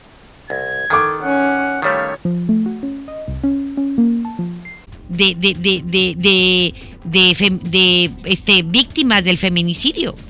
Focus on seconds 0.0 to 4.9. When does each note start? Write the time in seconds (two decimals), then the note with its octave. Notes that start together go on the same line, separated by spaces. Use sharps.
0.50 C2 G#6
0.90 D#3 A4 C#6 D6
1.23 C#4 F#5
1.82 D#3 G3 A3 C#5 F5
2.25 F3
2.49 A3
2.66 F#4
2.83 C#4
3.08 D#5
3.28 C2
3.44 C#4
3.77 C#4
3.98 A#3
4.25 A5
4.39 F3
4.65 C7